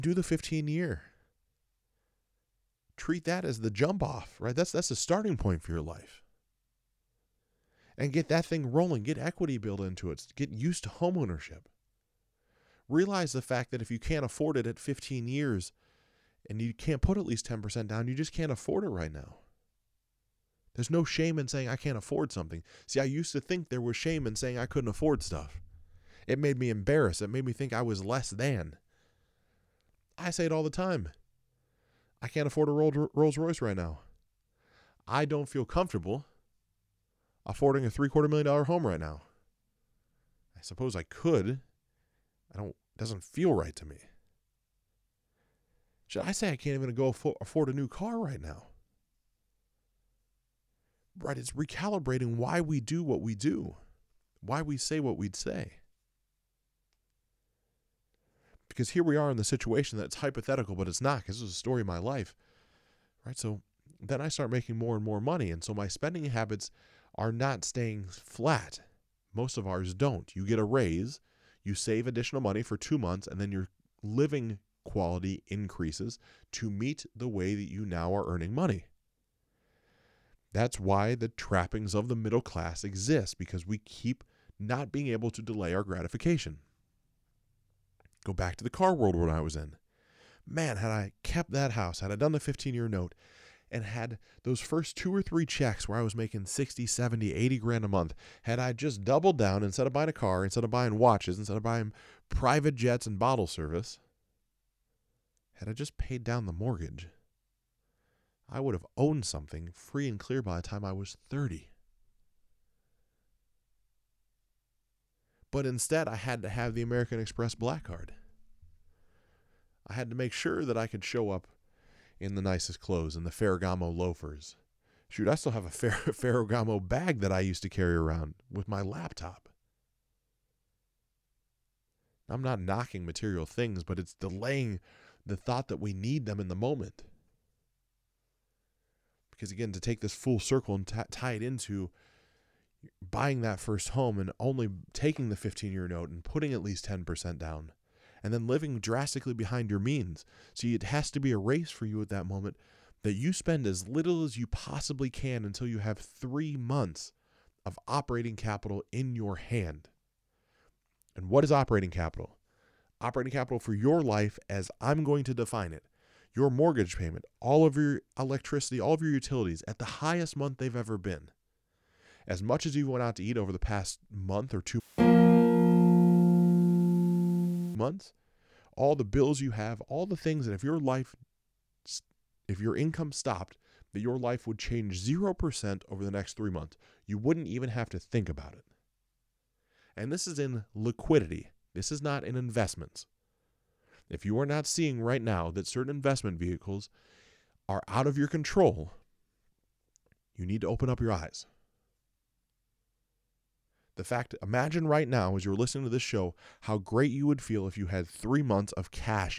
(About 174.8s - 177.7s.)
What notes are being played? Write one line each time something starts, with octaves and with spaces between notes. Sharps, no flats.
F3 A#3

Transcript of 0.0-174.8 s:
do the 15 year. Treat that as the jump off, right? That's that's the starting point for your life. And get that thing rolling, get equity built into it, get used to home ownership. Realize the fact that if you can't afford it at 15 years, and you can't put at least 10% down, you just can't afford it right now. There's no shame in saying I can't afford something. See, I used to think there was shame in saying I couldn't afford stuff. It made me embarrassed. It made me think I was less than. I say it all the time. I can't afford a Rolls Royce right now. I don't feel comfortable affording a three quarter million dollar home right now. I suppose I could. I don't. It doesn't feel right to me. Should I say I can't even go afford a new car right now? Right, it's recalibrating why we do what we do, why we say what we'd say. Because here we are in the situation that's hypothetical, but it's not, because this is a story of my life. Right? So then I start making more and more money. And so my spending habits are not staying flat. Most of ours don't. You get a raise, you save additional money for two months, and then you're living quality increases to meet the way that you now are earning money. That's why the trappings of the middle class exist because we keep not being able to delay our gratification. Go back to the car world when I was in. Man, had I kept that house, had I done the 15 year note, and had those first two or three checks where I was making 60, 70, 80 grand a month, had I just doubled down instead of buying a car, instead of buying watches, instead of buying private jets and bottle service, had I just paid down the mortgage, I would have owned something free and clear by the time I was 30. But instead, I had to have the American Express Black Card. I had to make sure that I could show up in the nicest clothes and the Ferragamo loafers. Shoot, I still have a Ferragamo bag that I used to carry around with my laptop. I'm not knocking material things, but it's delaying the thought that we need them in the moment. Because again, to take this full circle and t- tie it into buying that first home and only taking the 15 year note and putting at least 10% down and then living drastically behind your means. See, it has to be a race for you at that moment that you spend as little as you possibly can until you have three months of operating capital in your hand. And what is operating capital? Operating capital for your life, as I'm going to define it, your mortgage payment, all of your electricity, all of your utilities at the highest month they've ever been. As much as you went out to eat over the past month or two